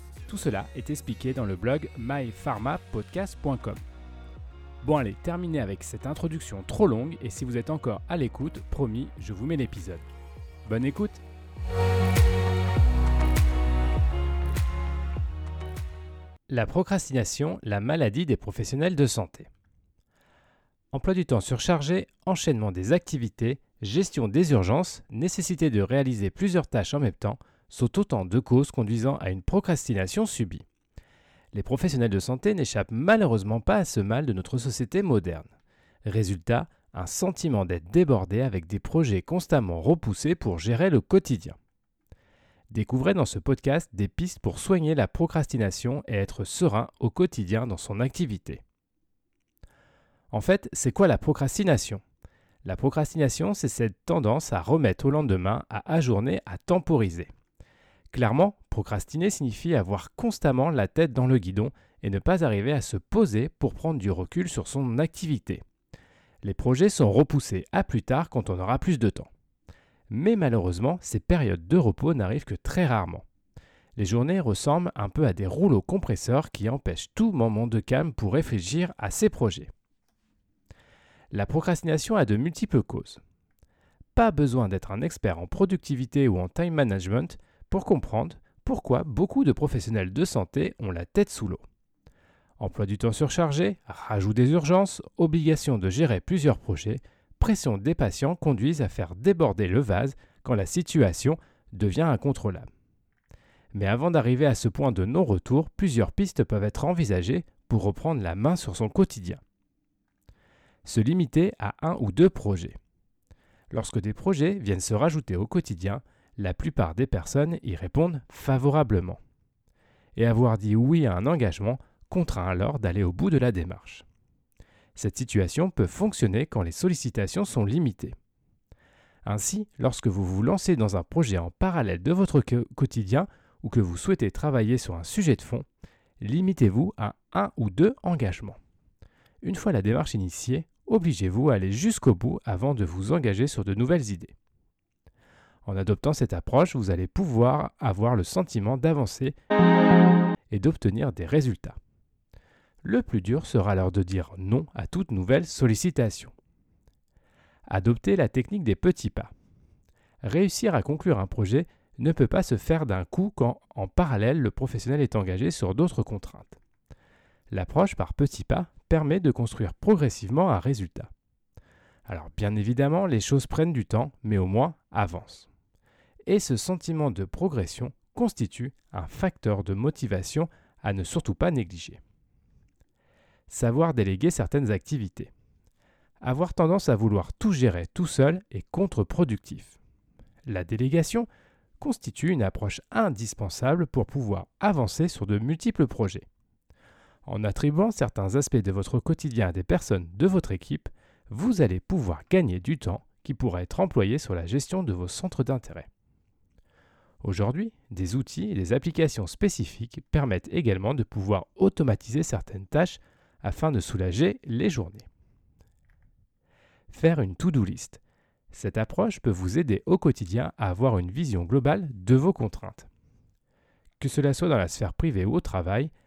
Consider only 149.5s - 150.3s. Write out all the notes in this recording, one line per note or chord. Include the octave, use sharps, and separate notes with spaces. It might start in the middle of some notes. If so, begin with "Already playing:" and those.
Already playing: G#3 C4 D#4
F3
F3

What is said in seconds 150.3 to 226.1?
et d'obtenir des résultats. Le plus dur sera alors de dire non à toute nouvelle sollicitation. Adopter la technique des petits pas. Réussir à conclure un projet ne peut pas se faire d'un coup quand, en parallèle, le professionnel est engagé sur d'autres contraintes. L'approche par petits pas permet de construire progressivement un résultat. Alors bien évidemment, les choses prennent du temps, mais au moins avancent. Et ce sentiment de progression constitue un facteur de motivation à ne surtout pas négliger savoir déléguer certaines activités. Avoir tendance à vouloir tout gérer tout seul est contre-productif. La délégation constitue une approche indispensable pour pouvoir avancer sur de multiples projets. En attribuant certains aspects de votre quotidien à des personnes de votre équipe, vous allez pouvoir gagner du temps qui pourra être employé sur la gestion de vos centres d'intérêt. Aujourd'hui, des outils et des applications spécifiques permettent également de pouvoir automatiser certaines tâches afin de soulager les journées. Faire une to-do list. Cette approche peut vous aider au quotidien à avoir une vision globale de vos contraintes. Que cela soit dans la sphère privée ou au travail,